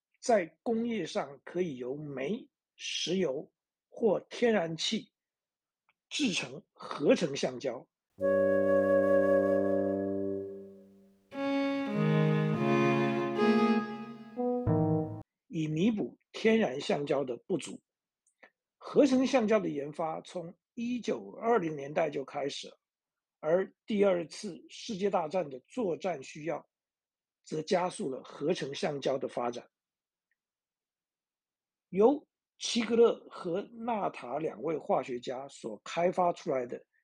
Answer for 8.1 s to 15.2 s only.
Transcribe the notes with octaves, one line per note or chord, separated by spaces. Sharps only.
G2 C#5
C#4
D#3 G#3
C#3 A3 F4
A3 A#3 G#4
B3
A2 D#3 E3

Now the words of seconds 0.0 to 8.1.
在工业上可以由煤、石油或天然气制成合成橡胶，